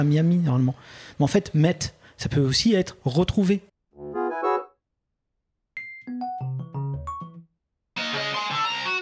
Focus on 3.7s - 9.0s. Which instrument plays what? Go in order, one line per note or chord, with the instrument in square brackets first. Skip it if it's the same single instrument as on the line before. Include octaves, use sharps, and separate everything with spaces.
[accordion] D2
B3 F4 G#4
E4 B4 G#5
F#4 G#4 B4 C#5 C#6 E6
[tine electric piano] C7
B3
F#5
C3
E3
C#3
D#2
C#6
E3
[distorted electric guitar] A#3 D#5
C#3 D#5
G#5 C6
D3 A4
C2 A#5
F#4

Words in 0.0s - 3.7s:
à Miami, normalement. Mais en fait, Met, ça peut aussi être retrouvé.